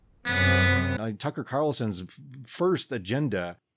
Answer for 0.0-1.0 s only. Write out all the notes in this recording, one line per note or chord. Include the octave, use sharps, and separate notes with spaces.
F#2 C3 B3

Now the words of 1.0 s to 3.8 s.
Like Tucker Carlson's first agenda